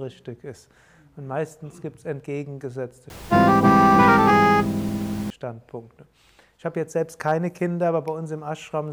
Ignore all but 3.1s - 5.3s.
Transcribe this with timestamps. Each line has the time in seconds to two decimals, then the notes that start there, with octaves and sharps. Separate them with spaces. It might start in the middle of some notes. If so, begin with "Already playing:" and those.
3.31 G#2 E3 G3 C4 F4
3.47 G4
3.63 G#2 E3 G3 C4 G4
3.94 G#2 E3 G3 C4 B4
4.07 A#4
4.17 A4
4.27 E3 G3 C4 G#4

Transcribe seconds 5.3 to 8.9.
Standpunkte. Ich habe jetzt selbst keine Kinder, aber bei uns im Ashram